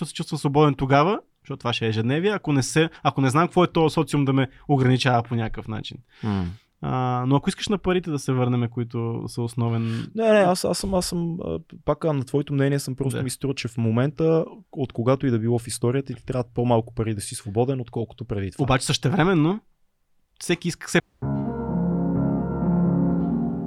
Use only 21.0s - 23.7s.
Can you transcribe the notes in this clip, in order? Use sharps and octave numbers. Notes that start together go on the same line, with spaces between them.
C#2
A#3
F3
C#3
C#2
A#3
F3
C#3
D#2
D#2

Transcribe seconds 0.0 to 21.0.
да се чувствам свободен тогава, защото това ще е ежедневие, ако не, се, ако не знам какво е този социум да ме ограничава по някакъв начин. М. А, но ако искаш на парите да се върнем, които са основен... Не, не, аз, аз съм, аз съм, пак на твоето мнение съм просто Да. ми струва, че в момента, от когато и да било в историята, ти трябват по-малко пари да си свободен, отколкото преди това. Обаче същевременно, всеки иска все